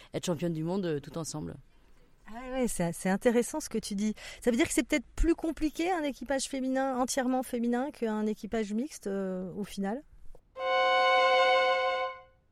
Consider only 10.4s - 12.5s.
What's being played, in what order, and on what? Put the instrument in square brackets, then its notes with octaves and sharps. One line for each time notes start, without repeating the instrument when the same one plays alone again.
[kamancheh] C5 F#5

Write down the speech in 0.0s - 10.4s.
être championne du monde euh, tout ensemble. Ah ouais, c'est intéressant ce que tu dis. Ça veut dire que c'est peut-être plus compliqué un équipage féminin, entièrement féminin, qu'un équipage mixte au final?